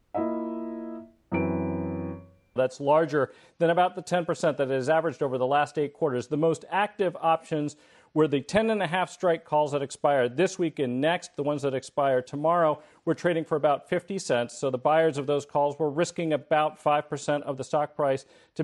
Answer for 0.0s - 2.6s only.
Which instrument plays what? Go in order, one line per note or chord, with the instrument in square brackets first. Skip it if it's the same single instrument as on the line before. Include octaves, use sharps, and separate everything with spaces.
[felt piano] A#3 E4 F4 D#5 E5
F#2 E3 C4 E4 B4 D7